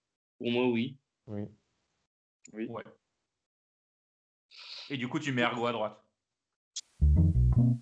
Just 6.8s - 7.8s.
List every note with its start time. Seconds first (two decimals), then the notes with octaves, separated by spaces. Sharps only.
7.02 D2
7.16 F2 D#3
7.35 B1
7.56 B2 A#3 C4